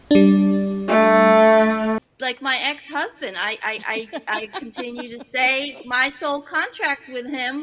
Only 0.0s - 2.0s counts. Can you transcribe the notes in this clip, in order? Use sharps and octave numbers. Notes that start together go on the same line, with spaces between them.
G3 D4
A3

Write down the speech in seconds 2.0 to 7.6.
like my ex-husband, I I, I, I continue to say my soul contract with him